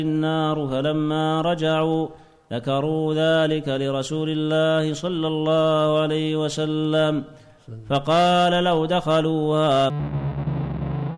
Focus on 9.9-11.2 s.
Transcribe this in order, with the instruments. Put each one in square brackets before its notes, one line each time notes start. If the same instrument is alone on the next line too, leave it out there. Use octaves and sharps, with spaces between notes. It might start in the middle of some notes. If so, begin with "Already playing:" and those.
Already playing: [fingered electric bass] D3
C#2
C#3
C#2
C#3 E3
C#2
C#3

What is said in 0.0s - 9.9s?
النار فلما رجعوا ذكروا ذلك لرسول الله صلى الله عليه وسلم. فقال لو دخلوها